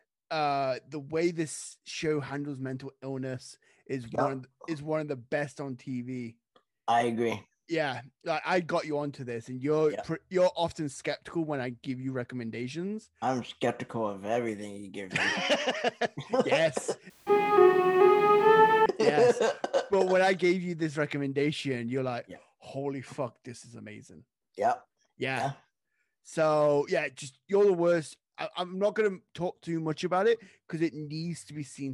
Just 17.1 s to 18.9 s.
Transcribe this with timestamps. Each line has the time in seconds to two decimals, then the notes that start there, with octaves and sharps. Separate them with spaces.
17.28 G#4
17.57 F#4
18.00 G#4
18.44 A4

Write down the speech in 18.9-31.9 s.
yes. But when I gave you this recommendation, you're like, Yeah. "Holy fuck, this is amazing!" Yep. Yeah. Yeah. So yeah, just you're the worst. I, I'm not gonna talk too much about it because it needs to be seen